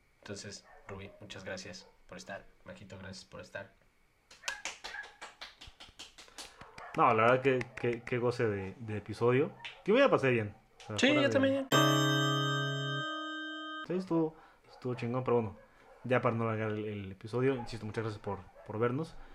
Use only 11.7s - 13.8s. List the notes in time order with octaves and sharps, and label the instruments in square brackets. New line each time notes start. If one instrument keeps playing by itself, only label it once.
[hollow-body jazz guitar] C#3 [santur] D#4 D5 E5 [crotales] D#6 G6 G7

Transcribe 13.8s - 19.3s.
Sí, estuvo, estuvo chingón, pero bueno. Ya para no alargar el, el episodio, insisto, muchas gracias por, por vernos.